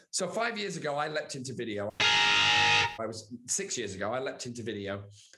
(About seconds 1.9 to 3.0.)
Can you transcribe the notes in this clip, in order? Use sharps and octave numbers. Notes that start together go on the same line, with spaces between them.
G#4 A#4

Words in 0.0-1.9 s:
So five years ago, I leapt into video.